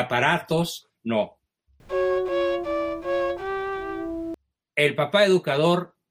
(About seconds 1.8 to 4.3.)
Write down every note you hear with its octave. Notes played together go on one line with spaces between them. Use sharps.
F#4 C#5
F4 C#5
E4 D5
F4 C#5
G4
E4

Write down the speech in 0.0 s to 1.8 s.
aparatos. No.